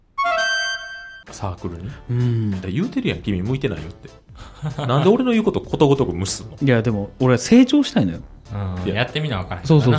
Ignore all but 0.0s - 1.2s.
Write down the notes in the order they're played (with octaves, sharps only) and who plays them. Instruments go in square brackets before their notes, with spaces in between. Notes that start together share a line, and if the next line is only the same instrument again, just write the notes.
[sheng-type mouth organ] C#6
F5
E5
G6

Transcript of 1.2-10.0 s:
サークルに？うん。で言うてるやん、君向いてないよって。なんで俺の言うことことごとく無視するの？いや、でも、俺は成長したいのよ。うん。いややってみなわからへんそうそうう。